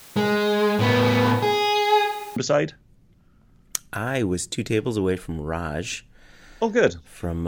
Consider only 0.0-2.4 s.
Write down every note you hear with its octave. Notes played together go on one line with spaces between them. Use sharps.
G#3
A2 B3
G#4